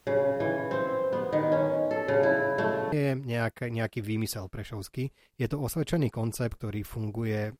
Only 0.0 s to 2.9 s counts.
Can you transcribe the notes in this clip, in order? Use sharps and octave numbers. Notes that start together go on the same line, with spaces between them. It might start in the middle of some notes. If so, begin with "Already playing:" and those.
C#3
E3
C4
B3
D#3
C#4
A4
C#3
E4
A3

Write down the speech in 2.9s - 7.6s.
je nejak, nejaký výmysel prešovský, je to osvedčený koncept, ktorý funguje